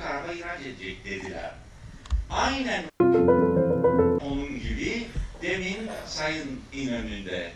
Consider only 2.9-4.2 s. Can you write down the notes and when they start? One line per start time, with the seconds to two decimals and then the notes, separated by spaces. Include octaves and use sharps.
3.00 C3 F4
3.14 F2 A4
3.28 B4
3.38 F2 A4
3.56 E3 C5
3.70 C3 B4
3.84 B4
3.93 F2
3.99 A4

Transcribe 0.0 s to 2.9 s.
tarafa ihraç edecek dediler. Aynen